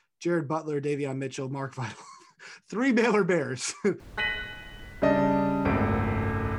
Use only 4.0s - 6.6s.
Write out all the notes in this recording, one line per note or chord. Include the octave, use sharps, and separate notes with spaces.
F#6 A#6 B6 D#7 F#7
C#3 G3 D4 D5 D#5 A5
G#1 C#2 F#2 A3 A4 D7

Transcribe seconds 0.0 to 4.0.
Jared Butler, Davion Mitchell, Mark Vital, three Baylor Bears